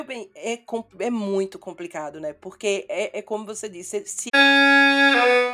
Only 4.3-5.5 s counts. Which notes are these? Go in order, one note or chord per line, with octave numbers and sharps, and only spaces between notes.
C#4
B3